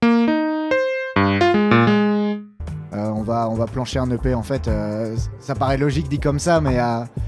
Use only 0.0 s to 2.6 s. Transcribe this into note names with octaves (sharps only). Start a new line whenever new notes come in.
A#3
D#4
C5
G2
F4
G#3
A#2
G#3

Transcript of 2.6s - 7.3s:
on, va, plancher un EP. En fait, ça paraît logique dit comme ça, mais